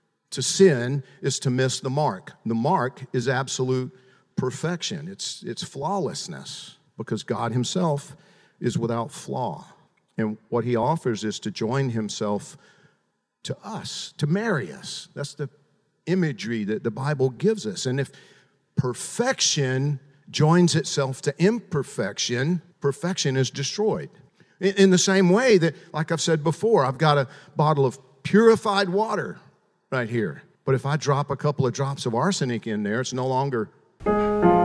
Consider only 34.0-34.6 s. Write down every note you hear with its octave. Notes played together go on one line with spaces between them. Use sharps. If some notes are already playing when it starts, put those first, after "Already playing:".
G#3 G#4
F3 F4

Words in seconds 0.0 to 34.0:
To sin is to miss the mark. The mark is absolute perfection, it's, it's flawlessness because God Himself is without flaw. And what He offers is to join Himself to us, to marry us. That's the imagery that the Bible gives us. And if perfection joins itself to imperfection, perfection is destroyed. In, the same way that, like I've said before, I've got a bottle of purified water right here. But if I drop a couple of drops of arsenic in there, it's no longer